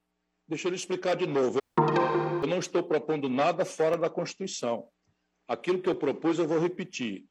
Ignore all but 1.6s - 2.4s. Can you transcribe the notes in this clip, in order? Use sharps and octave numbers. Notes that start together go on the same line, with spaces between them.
D#3 A#3 F4 A#4
D#5
G4 C5
F4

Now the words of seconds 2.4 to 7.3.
Eu não estou propondo nada fora da Constituição. Aquilo que eu propus, eu vou repetir.